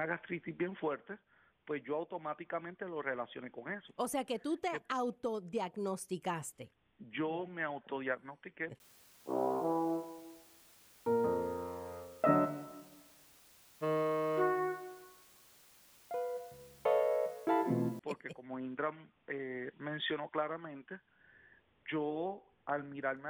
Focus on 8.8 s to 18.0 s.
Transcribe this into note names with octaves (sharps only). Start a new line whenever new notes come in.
C2
E3
A#2 A#4
F2
D3 F#3 D#5 E5 E6
D#3
F#4
B4 F5
C#2
A4 B4 C#5 D#5 F5
E4 G4 A4 F5 A5 B5
B2 E3 A3 C4 F4